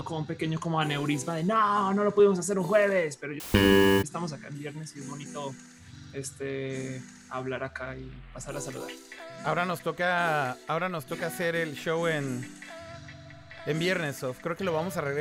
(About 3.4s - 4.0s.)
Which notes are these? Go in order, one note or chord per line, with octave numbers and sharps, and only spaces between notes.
G2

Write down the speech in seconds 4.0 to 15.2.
estamos acá en viernes y es bonito este hablar acá y pasar a saludar. Ahora nos toca, ahora nos toca hacer el show en en viernes, Of. Creo que lo vamos a